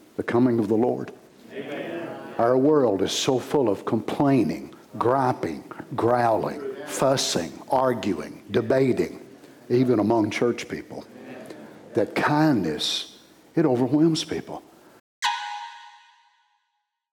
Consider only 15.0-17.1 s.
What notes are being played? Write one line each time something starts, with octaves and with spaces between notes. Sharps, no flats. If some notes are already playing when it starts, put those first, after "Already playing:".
G#5 A#5 B5 F#6 G6 A#6